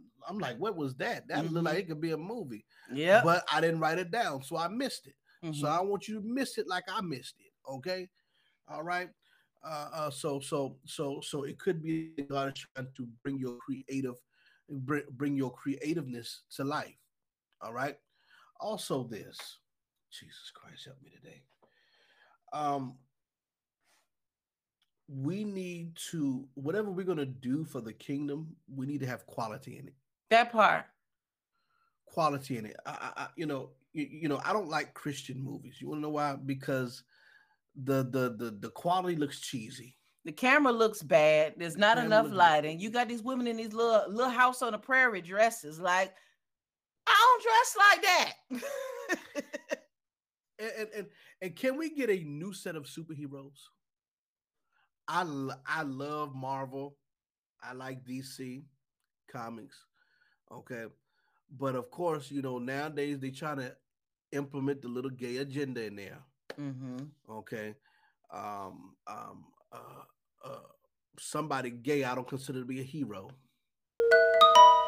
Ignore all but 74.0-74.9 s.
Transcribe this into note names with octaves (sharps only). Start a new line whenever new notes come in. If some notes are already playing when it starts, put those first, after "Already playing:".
Already playing: A#4
E5 F#6
E5
D#6
D#5 B5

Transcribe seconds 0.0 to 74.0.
I'm like, what was that? That mm-hmm. looked like it could be a movie. Yeah. But I didn't write it down, so I missed it. Mm-hmm. So I want you to miss it like I missed it. Okay. All right. Uh, uh, so so so so it could be God is trying to bring your creative bring, bring your creativeness to life. All right. Also, this Jesus Christ, help me today. Um, we need to whatever we're going to do for the kingdom, we need to have quality in it. That part, quality in it. I, I you know, you, you know, I don't like Christian movies. You want to know why? Because the the the the quality looks cheesy. The camera looks bad. There's not the enough lighting. You got these women in these little little house on the prairie dresses. Like, I don't dress like that. and, and, and and can we get a new set of superheroes? I I love Marvel. I like DC comics. Okay. But of course, you know, nowadays they try to implement the little gay agenda in there. Mm-hmm. Okay. Um, um, uh, uh, somebody gay, I don't consider to be a hero.